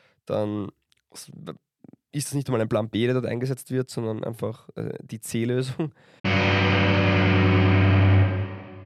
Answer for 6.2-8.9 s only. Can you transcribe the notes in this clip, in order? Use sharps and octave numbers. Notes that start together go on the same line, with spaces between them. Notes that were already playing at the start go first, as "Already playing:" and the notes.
G2 F#3